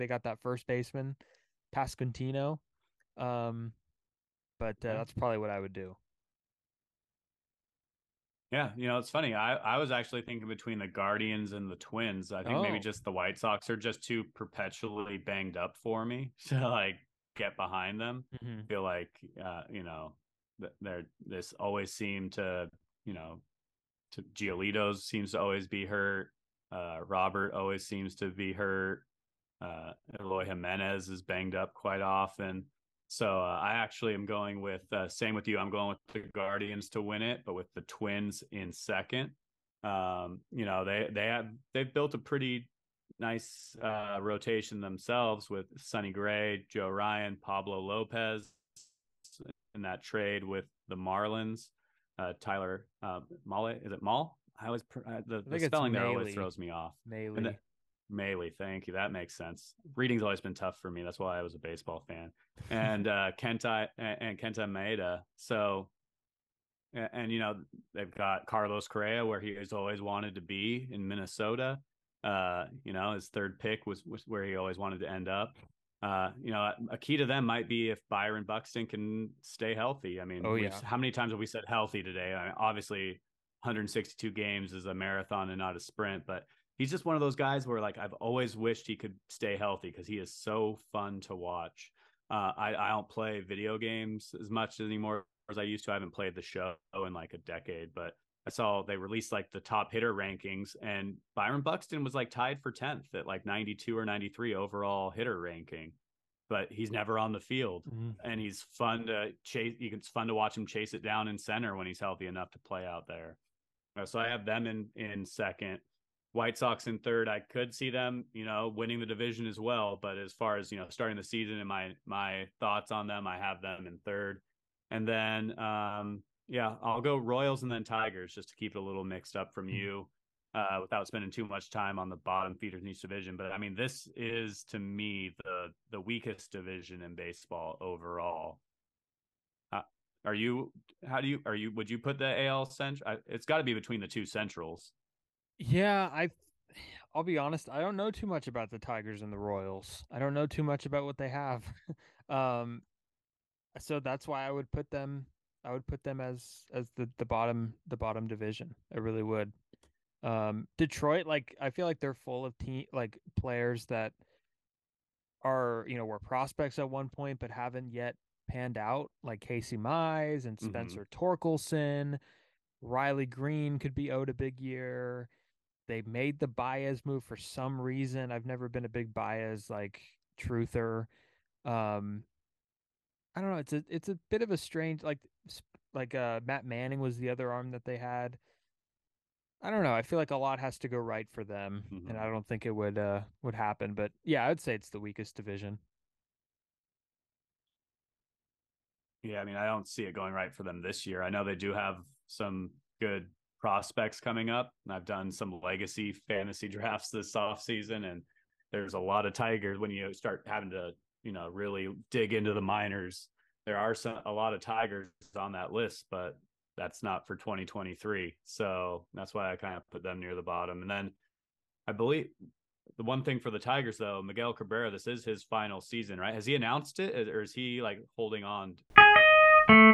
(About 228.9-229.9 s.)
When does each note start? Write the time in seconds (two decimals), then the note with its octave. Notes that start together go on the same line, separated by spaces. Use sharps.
228.98 G#4
229.16 D#5
229.69 A3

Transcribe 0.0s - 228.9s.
They got that first baseman, Pasquantino. Um, but uh, that's probably what I would do. Yeah, you know, it's funny. I, I was actually thinking between the Guardians and the Twins. I think oh. maybe just the White Sox are just too perpetually banged up for me to like get behind them. Mm-hmm. feel like uh, you know, they're this always seem to, you know, to Giolito's seems to always be hurt. Uh, Robert always seems to be hurt. Uh, Eloy Jimenez is banged up quite often. So uh, I actually am going with uh, same with you. I'm going with the Guardians to win it, but with the Twins in second. Um, you know they they have they've built a pretty nice uh, rotation themselves with Sonny Gray, Joe Ryan, Pablo Lopez in that trade with the Marlins. Uh, Tyler uh, is it Mall? I always uh, the, the spelling there always throws me off. Mahle. Mahle, thank you. That makes sense. Reading's always been tough for me. That's why I was a baseball fan. And uh Kenta and Kenta Maeda. So and, and, you know, they've got Carlos Correa where he has always wanted to be in Minnesota. Uh, you know, his third pick was, was where he always wanted to end up. Uh, you know, a key to them might be if Byron Buxton can stay healthy. I mean, oh, yeah. how many times have we said healthy today? I mean, obviously 162 games is a marathon and not a sprint, but he's just one of those guys where like I've always wished he could stay healthy because he is so fun to watch. Uh, I I don't play video games as much anymore as I used to. I haven't played the show in like a decade, but I saw they released like the top hitter rankings, and Byron Buxton was like tied for tenth at like ninety two or ninety three overall hitter ranking. But he's never on the field, mm-hmm. and he's fun to chase. It's fun to watch him chase it down in center when he's healthy enough to play out there. Uh, so I have them in in second. White Sox in third. I could see them, you know, winning the division as well. But as far as you know, starting the season and my my thoughts on them, I have them in third. And then, um, yeah, I'll go Royals and then Tigers just to keep it a little mixed up from hmm. you, uh, without spending too much time on the bottom feeders in each division. But I mean, this is to me the the weakest division in baseball overall. Uh, are you? How do you? Are you? Would you put the AL Central? It's got to be between the two Centrals. Yeah, I I'll be honest, I don't know too much about the Tigers and the Royals. I don't know too much about what they have. um so that's why I would put them I would put them as as the the bottom the bottom division. I really would. Um Detroit like I feel like they're full of team like players that are, you know, were prospects at one point but haven't yet panned out like Casey Mize and mm-hmm. Spencer mm-hmm. Torkelson. Riley Greene could be owed a big year. They made the Baez move for some reason. I've never been a big Baez like truther. Um, I don't know. It's a it's a bit of a strange like like uh Matt Manning was the other arm that they had. I don't know. I feel like a lot has to go right for them, mm-hmm. and I don't think it would uh would happen. But yeah, I would say it's the weakest division. Yeah, I mean, I don't see it going right for them this year. I know they do have some good prospects coming up. And I've done some legacy fantasy drafts this off season, and there's a lot of Tigers when you start having to, you know, really dig into the minors. There are some a lot of Tigers on that list, but that's not for 2023. So that's why I kind of put them near the bottom. And then I believe the one thing for the Tigers though, Miguel Cabrera, this is his final season, right? Has he announced it or is he like holding on?